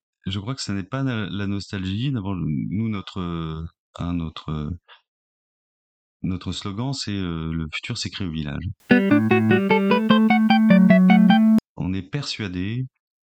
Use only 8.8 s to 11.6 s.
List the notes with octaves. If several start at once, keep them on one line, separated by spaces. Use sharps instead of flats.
G3 B3
A2 D4
A2 F#4
G3 F#4
G3 A4
A3 B4
A3 C5
A3 F#5
A3 G5
F#3 D5
F#3 E5
A3 F#5
A3 G5